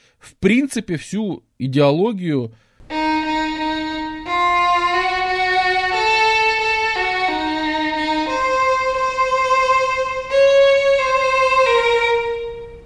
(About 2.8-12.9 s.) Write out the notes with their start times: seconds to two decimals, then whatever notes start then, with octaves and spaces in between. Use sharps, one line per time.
2.91 D#4
3.25 D#4
3.58 D#4
4.26 F4
4.94 F#4
5.27 F#4
5.94 A4
6.61 A4
6.95 F#4
7.28 D#4
7.96 D#4
8.29 C5
8.97 C5
10.31 C#5
10.98 C5
11.66 A#4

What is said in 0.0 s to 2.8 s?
в принципе, всю идеологию